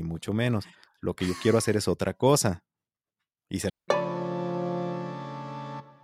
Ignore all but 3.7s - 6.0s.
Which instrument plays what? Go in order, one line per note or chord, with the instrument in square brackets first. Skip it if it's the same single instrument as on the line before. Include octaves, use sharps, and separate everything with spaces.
[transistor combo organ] C#3 A3 D4 [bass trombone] F3 [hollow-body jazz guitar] C#5 G#5 B5 [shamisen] D5